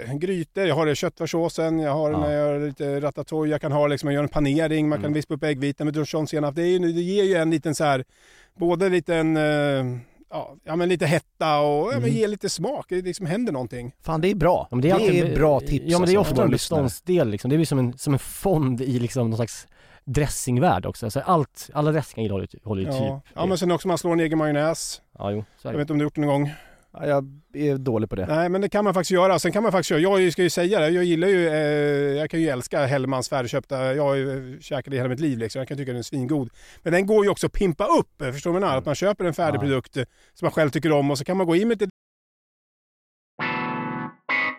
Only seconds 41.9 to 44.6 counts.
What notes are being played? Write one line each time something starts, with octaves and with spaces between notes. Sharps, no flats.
D2 B2 E3 F#3 B3 A4
C4 D#4 G#4 B4 C#5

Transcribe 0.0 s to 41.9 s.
Grytor, jag har det köttfärssåsen, jag har Ja. när jag gör lite ratatouille, jag kan ha liksom, jag gör en panering, man kan Mm. vispa upp äggvitan med dijonsenap. Det, är det ger ju en liten så här, både liten, eh, ja, ja men lite hetta och ja, men Mm. ger lite smak. Det liksom händer någonting. Fan det är bra. Ja, det är, alltid- bra tips Ja men det är alltså, ofta en beståndsdel liksom. Det är ju som en, som en fond i liksom någon slags dressingvärld också. Alltså allt, alla dressingar håller, ju- håller ju Ja. typ ja, men sen också man slår en egen majonnäs. Ja jo, så är Jag vet inte om du gjort det någon gång? Ja, jag är dålig på det. Nej, men det kan man faktiskt göra. Sen kan man faktiskt göra. Jag ska ju säga det. Jag gillar ju, eh, jag kan ju älska Hellmans färdigköpta. Jag har ju eh, käkat det hela mitt liv liksom. Jag kan tycka den är svingod. Men den går ju också att pimpa upp. eh, Förstår du vad jag menar? Att man köper en färdig Ja. produkt eh, som man själv tycker om och så kan man gå in med lite